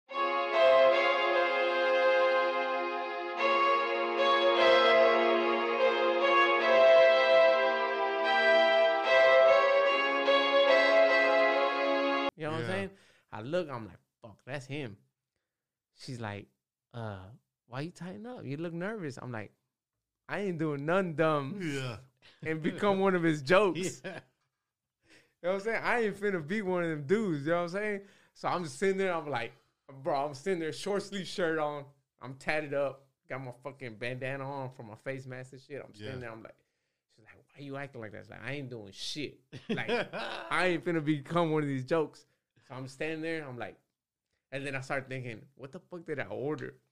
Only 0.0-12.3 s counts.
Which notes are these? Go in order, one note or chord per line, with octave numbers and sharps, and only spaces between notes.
C4 F4 G#4 C#5
C5 E5
C#5 F5
C5
A#3 F4 G#4 C#5
C#5
C5 E5
C#5
C#5
C5
C#5
A#3 E4 G4 C5 E5
E5 G5
C5 E5
C#5
C#4 F4 G#4 C#5
C#5
C5 E5
C5 E5
C#5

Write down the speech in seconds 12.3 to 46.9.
You know what I'm saying? I look, I'm like, fuck, that's him. She's like, uh, why you tighten up? You look nervous. I'm like, I ain't doing nothing dumb Yeah. and become one of his jokes. Yeah. You know what I'm saying? I ain't finna be one of them dudes. You know what I'm saying? So I'm just sitting there. I'm like, bro, I'm sitting there, short sleeve shirt on. I'm tatted up. Got my fucking bandana on for my face mask and shit. I'm sitting Yeah. there. I'm like, she's like, why you acting like that? It's like, I ain't doing shit. Like, I ain't finna become one of these jokes. So I'm standing there. I'm like, and then I start thinking, what the fuck did I order?